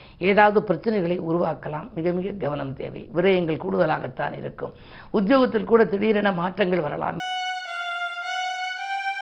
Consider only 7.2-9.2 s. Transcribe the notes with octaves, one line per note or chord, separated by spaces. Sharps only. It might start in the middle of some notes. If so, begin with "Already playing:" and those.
Already playing: F#5
F5
F#5
G5